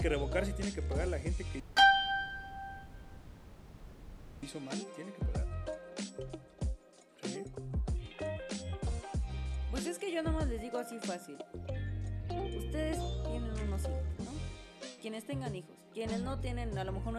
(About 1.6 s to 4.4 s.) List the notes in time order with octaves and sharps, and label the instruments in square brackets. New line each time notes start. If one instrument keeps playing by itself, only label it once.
[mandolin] G5 G6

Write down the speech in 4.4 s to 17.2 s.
hizo mal. Tiene que pagar. Sí. Pues es que yo nomás les digo así fácil. Ustedes tienen unos hijos, ¿no? Quienes tengan hijos, quienes no tienen a lo mejor un